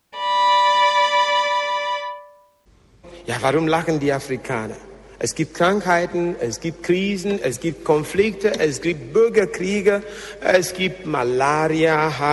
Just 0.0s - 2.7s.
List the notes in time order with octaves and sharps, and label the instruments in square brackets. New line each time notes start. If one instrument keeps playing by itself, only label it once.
[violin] D5 B5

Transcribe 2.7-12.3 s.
Ja, warum lachen die Afrikaner? Es gibt Krankheiten, es gibt Krisen, es gibt Konflikte, es gibt Bürgerkriege, es gibt Malaria,